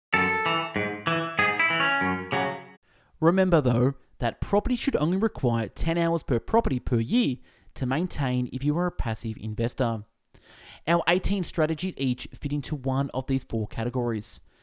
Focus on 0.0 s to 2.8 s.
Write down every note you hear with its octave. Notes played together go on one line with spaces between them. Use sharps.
F#2 A4
E3
G#2
E3
G#2 G#4
E4
E3
C#4
F#2
C#3 F#3